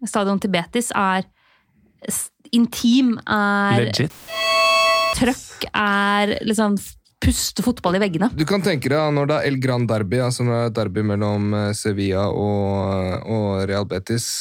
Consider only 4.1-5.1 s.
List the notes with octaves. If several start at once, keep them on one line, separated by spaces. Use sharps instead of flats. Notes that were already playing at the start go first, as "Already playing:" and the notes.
E5 C#6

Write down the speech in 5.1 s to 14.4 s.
trøkk, er liksom puste fotball i veggene. Du kan tenke deg når det er El Gran Derby, altså når det er derby mellom eh, Sevilla og, og Real Betis,